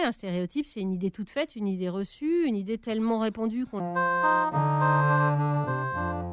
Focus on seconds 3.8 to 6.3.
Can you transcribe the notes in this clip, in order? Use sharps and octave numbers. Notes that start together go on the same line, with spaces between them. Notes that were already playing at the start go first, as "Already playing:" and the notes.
Already playing: F3
C5
D#4
D3 D#4
C5
D4
D4
C3 C5
F2 D4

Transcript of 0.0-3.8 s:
Un stéréotype, c'est une idée toute faite, une idée reçue, une idée tellement répandue qu'on